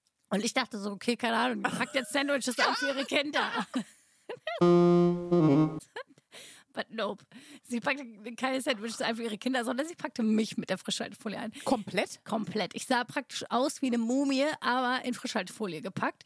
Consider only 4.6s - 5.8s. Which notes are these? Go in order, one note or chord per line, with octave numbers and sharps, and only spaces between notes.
F3
F3
D#3
C#3
D#3